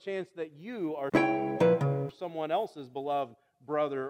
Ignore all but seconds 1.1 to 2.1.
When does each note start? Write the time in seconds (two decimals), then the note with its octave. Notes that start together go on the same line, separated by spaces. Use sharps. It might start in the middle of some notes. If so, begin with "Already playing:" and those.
1.14 C#2 E4 C#5 G5
1.60 A#2 F3 E4 B4
1.81 C#3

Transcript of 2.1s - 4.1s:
someone else's beloved brother